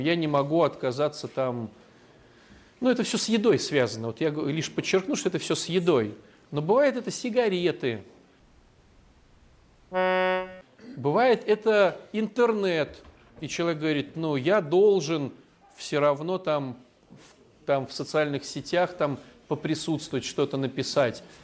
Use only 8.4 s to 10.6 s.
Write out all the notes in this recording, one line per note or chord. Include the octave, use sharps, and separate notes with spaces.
F#3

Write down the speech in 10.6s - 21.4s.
бывает это интернет. И человек говорит, ну, я должен все равно там, там в социальных сетях там поприсутствовать, что-то написать.